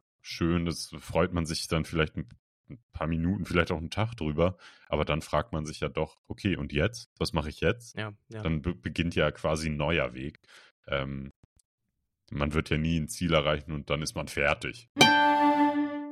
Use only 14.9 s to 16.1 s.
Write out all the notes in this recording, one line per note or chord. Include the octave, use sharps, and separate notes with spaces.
D4 G5 A5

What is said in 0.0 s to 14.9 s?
schön. Das freut man sich dann vielleicht ein paar Minuten, vielleicht auch einen Tag drüber, aber dann fragt man sich ja doch, okay, und jetzt? Was mache ich jetzt? Ja, ja. Dann be beginnt ja quasi ein neuer Weg. Ähm, man wird ja nie ein Ziel erreichen und dann ist man fertig.